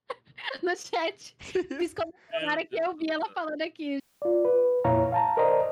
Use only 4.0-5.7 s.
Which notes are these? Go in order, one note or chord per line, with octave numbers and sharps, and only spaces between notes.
F4 D5
B4
F2 A#2 E4 C#5 F5 A#5
F5 A5 A#5
A#4 C5 D5 D#5 A#5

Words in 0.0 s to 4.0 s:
no chat. Fiz comentário que eu vi ela falando aqui.